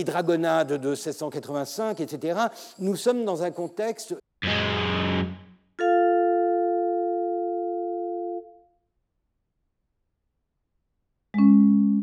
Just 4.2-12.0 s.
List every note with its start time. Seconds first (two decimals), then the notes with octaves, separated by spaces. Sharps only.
4.43 F#2 G#3
5.79 F4 A4 F5
11.34 G#3 C#4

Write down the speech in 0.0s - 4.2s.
dragonnades de 1685, etc. Nous sommes dans un contexte